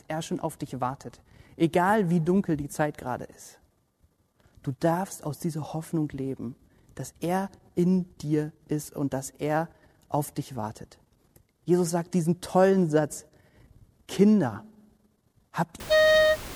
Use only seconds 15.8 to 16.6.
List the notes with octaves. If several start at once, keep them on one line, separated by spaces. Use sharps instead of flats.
D#5